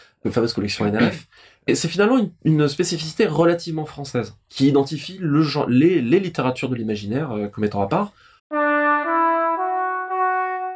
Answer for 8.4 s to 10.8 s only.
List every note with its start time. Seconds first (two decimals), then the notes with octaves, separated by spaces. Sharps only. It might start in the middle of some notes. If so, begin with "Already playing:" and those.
8.52 D4
9.05 E4
9.57 F#4
10.09 F#4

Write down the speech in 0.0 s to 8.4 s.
la fameuse collection NRF, c'est finalement une, spécificité relativement française, qui identifie les, littératures de l'imaginaire euh, comme étant à part.